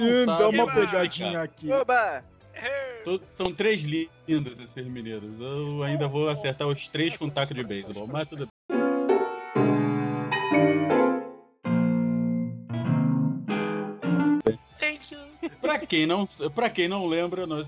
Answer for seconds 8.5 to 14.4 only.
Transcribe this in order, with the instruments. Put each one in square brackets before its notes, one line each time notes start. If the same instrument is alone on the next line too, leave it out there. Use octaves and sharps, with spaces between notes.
[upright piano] B3 C#4 F4
F#4 A4 A#4
B2 D3 G#3 A3
A5 B5 A#6 D#7 F#7
G2 D#3 D5 C#7
A#3 C4 F4 G#4 A4 B4
[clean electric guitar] A#2 F3 A#3 C5
A#2 E4
C3 D#3 F#3 A#3 C4
G#3 D#4 F#4 G#4 B4 G5
F3 C#4 D4 A#4 D5
D4